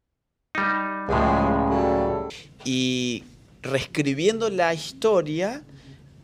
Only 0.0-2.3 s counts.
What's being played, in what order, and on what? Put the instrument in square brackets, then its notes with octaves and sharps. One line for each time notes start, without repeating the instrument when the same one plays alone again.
[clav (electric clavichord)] G3 D#4
[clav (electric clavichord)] C#2 A2 [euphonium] C#3 [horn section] F3 G3 G#3
[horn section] F#3 G3 A4